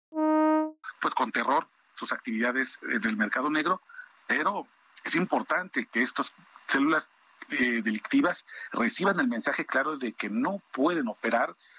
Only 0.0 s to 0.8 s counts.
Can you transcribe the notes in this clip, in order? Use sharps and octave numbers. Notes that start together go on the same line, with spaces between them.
D#4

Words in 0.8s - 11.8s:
pues con terror, sus actividades en el mercado negro, pero es importante que estas células eh, delictivas reciban el mensaje claro de que no pueden operar